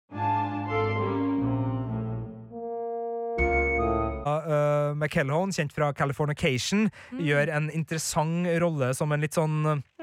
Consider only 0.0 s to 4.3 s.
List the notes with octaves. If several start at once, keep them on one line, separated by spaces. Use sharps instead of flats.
G#2 D4 F4 G#5 A5
G#1 A4 D5 F5 C6
G3 A#3 C#4
A#1 C3
A#1 A2
A#3
C#2 F4 C#7
A2 D#6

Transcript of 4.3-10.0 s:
uh, McKellhone, kjent fra Californication, gjør en interessant rolle som en litt sånn mm,